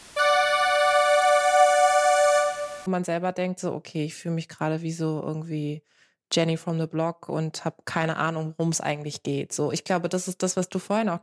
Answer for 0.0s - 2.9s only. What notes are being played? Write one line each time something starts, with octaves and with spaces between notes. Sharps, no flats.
D5 F#5